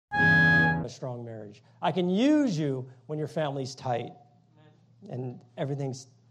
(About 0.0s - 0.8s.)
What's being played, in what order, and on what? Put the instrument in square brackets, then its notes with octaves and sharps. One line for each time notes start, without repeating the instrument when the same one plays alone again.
[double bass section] E2 G2 C#3 [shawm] G#5